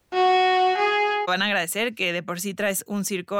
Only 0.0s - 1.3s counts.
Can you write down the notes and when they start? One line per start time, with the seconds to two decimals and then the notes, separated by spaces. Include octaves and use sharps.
0.14 F#4
0.77 G#4